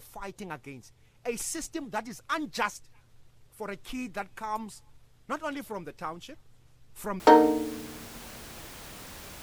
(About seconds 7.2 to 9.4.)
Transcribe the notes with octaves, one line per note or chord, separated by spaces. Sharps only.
D3 A#3 D#4